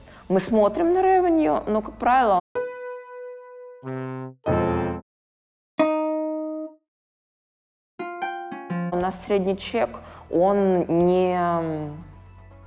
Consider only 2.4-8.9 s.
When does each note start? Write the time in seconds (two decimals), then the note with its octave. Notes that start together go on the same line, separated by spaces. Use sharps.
2.55 B4
3.83 C3
4.46 E1 F2 F3 C4 A4 D#5
5.79 D#4
7.99 F4
8.22 G5
8.51 C#4
8.70 F3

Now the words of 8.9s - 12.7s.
у нас средний чек, он не...